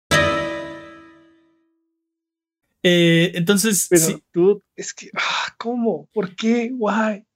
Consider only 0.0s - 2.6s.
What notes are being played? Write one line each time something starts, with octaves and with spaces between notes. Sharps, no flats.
E4 D5 D#5